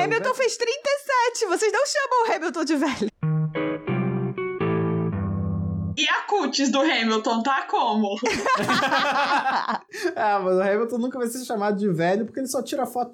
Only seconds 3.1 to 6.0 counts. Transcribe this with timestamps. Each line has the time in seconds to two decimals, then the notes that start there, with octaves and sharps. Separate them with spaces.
3.23 D#3
3.55 D#4 G#4 B4 C#5
3.87 C3 F#3 G3 F4 G4
4.38 F#4
4.60 A2 E3 E4 G4 A4
5.12 E2 G2